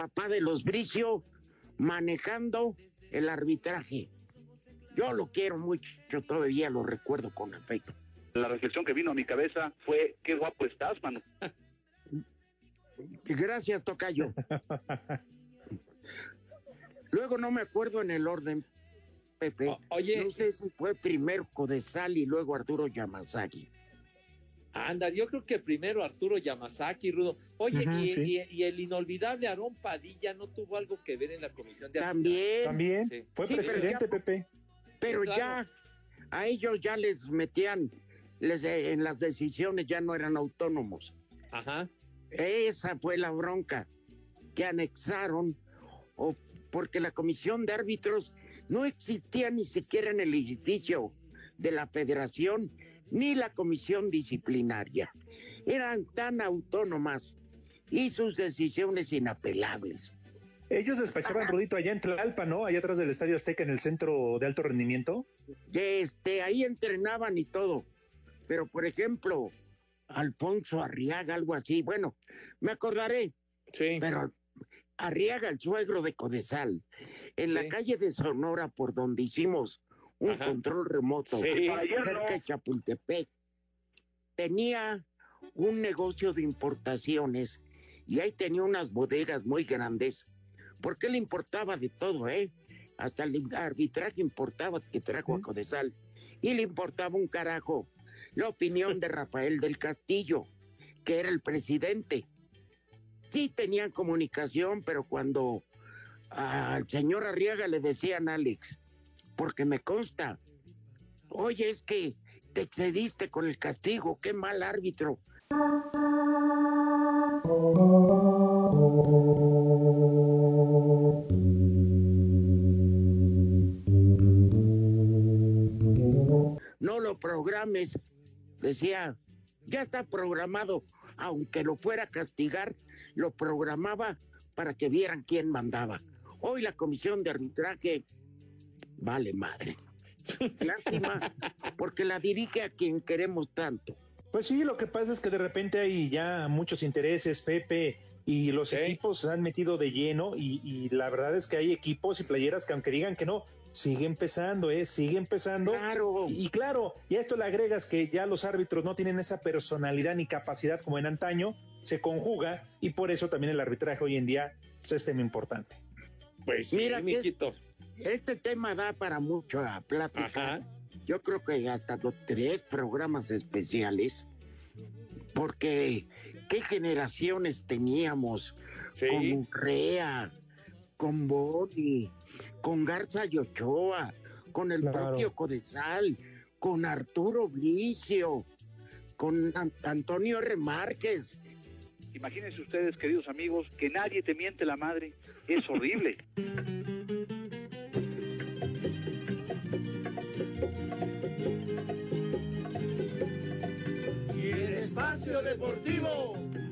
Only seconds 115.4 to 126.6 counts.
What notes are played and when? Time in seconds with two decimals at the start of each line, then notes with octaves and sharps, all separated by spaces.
115.51 D4
115.94 D4
117.44 E3
117.76 F#3
118.09 G3
118.72 D3
119.05 D3
119.37 D3
121.30 F#2
123.87 G2
124.19 G2
124.52 A2
125.81 A2
125.96 B2
126.12 C#3
126.29 D3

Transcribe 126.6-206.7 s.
no lo programes. Decía, ya está programado, aunque lo fuera a castigar, lo programaba para que vieran quién mandaba. Hoy la comisión de arbitraje vale madre. Lástima, porque la dirige a quien queremos tanto. Pues sí, lo que pasa es que de repente hay ya muchos intereses, Pepe, y los equipos se han metido de lleno y, y la verdad es que hay equipos y playeras que aunque digan que no, sigue empezando, ¿eh? Sigue empezando. Claro. Y, y claro, y a esto le agregas que ya los árbitros no tienen esa personalidad ni capacidad como en antaño, se conjuga y por eso también el arbitraje hoy en día pues, es tema importante. Pues Mira, que es- este tema da para mucho a plática. Yo creo que hasta do- tres programas especiales, porque qué generaciones teníamos con Urrea, con Boni, con Garza y Ochoa, con el Claro. propio Codesal, con Arturo Bricio, con An- Antonio R. Márquez. Imagínense ustedes, queridos amigos, que nadie te miente la madre. Es horrible. espacio deportivo